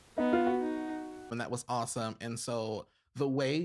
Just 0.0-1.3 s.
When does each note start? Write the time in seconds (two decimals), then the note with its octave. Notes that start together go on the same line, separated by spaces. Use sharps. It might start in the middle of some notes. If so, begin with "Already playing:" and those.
0.18 B3 D#4
0.33 F4
0.47 F#4
0.61 D#4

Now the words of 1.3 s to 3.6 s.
and that was awesome. And so the way